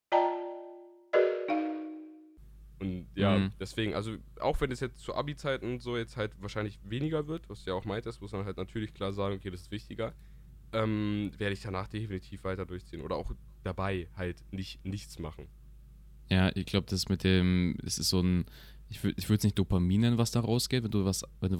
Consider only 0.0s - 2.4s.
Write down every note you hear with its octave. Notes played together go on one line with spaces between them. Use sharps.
F4 D5 D#5 G5 A5 A#5
F#4 G#4 A#4 B4 D5 D#5
D#4 F5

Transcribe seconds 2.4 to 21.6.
Und ja, mhm. deswegen, also auch wenn es jetzt zu Abi-Zeiten so jetzt halt wahrscheinlich weniger wird, was du ja auch meintest, muss man halt natürlich klar sagen, okay, das ist wichtiger, ähm, werde ich danach definitiv weiter durchziehen. Oder auch dabei halt nicht nichts machen. Ja, ich glaube, das mit dem, es ist so ein, ich würde ich es nicht Dopamin nennen, was da rausgeht, wenn du was, wenn du